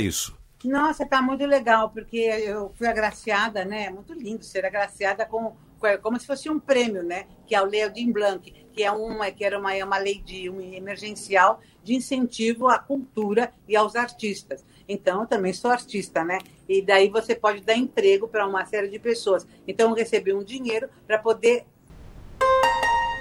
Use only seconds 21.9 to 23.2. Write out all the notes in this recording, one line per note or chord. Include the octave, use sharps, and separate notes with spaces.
C5
A#5
A#5